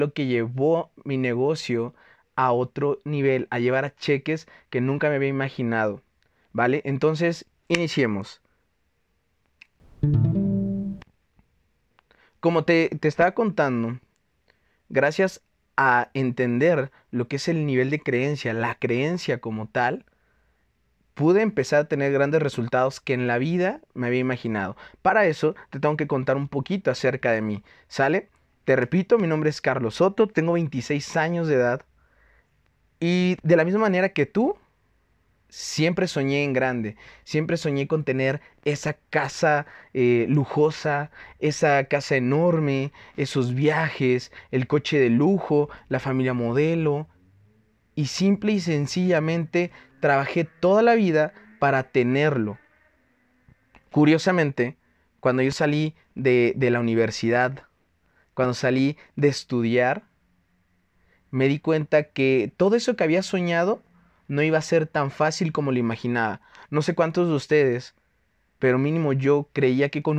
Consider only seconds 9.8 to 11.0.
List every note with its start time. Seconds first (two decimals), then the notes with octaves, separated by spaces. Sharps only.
10.03 D3
10.14 A2
10.24 E3
10.35 G3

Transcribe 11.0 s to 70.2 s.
Como te, te estaba contando, gracias a entender lo que es el nivel de creencia, la creencia como tal, pude empezar a tener grandes resultados que en la vida me había imaginado. Para eso te tengo que contar un poquito acerca de mí. ¿Sale? Te repito, mi nombre es Carlos Soto, tengo 26 años de edad y de la misma manera que tú, siempre soñé en grande, siempre soñé con tener esa casa eh, lujosa, esa casa enorme, esos viajes, el coche de lujo, la familia modelo. Y simple y sencillamente trabajé toda la vida para tenerlo. Curiosamente, cuando yo salí de, la universidad, cuando salí de estudiar, me di cuenta que todo eso que había soñado no iba a ser tan fácil como lo imaginaba. No sé cuántos de ustedes, pero mínimo yo creía que con